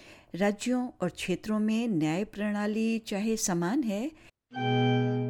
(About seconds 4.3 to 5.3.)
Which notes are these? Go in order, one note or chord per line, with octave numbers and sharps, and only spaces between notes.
B2 G#3 G5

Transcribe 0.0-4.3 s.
राज्यों और क्षेत्रों में न्याय प्रणाली चाहे समान है,